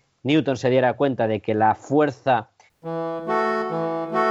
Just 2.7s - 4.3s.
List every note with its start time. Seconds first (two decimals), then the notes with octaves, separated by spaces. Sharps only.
2.84 E3
3.27 A3 F#4 A4
3.70 E3
4.12 A3 F#4 A4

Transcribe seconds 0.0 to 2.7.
Newton se diera cuenta de que la fuerza